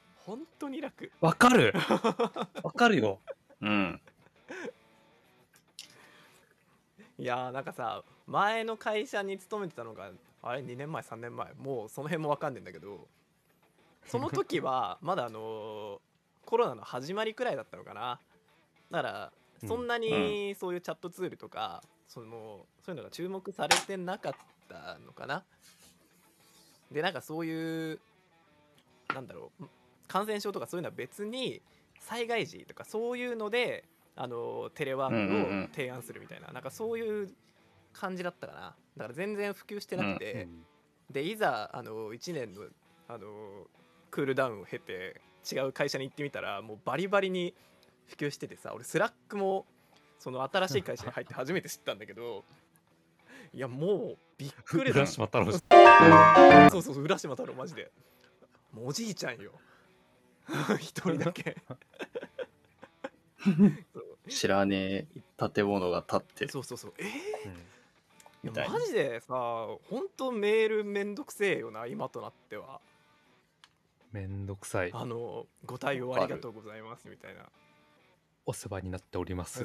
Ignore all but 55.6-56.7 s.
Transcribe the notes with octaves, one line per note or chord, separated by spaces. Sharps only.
F4 G4 D5 D#5 F5
A#5 D6 G6 G#6 E7
G#2 E3
D#5 A#5 C6 C#6
C#4 F4 C#5 F#5
F#2 D3 F5 A6 D7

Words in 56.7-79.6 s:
そうそうそう浦島太郎マジで。もうおじいちゃんよ一人だけ。知らねえ建物が建ってる。そうそうそう。えー？うん。マジでさ本当メールめんどくせえよな今となっては。めんどくさい。あのご対応ありがとうございますみたいな。お世話になっております。